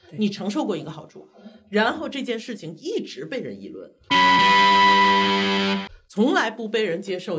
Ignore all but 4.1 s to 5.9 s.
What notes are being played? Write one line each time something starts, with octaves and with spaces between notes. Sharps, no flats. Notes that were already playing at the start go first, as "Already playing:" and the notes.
F#3 C#4 B5
G3 B4